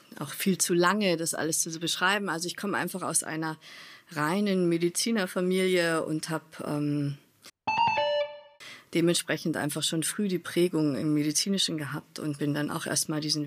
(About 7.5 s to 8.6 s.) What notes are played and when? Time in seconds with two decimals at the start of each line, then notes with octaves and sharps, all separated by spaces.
7.68 A5
7.78 A#5
7.88 A5
7.98 D5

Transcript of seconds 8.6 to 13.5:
dementsprechend einfach schon früh die Prägung im Medizinischen gehabt und bin dann auch erstmal diesen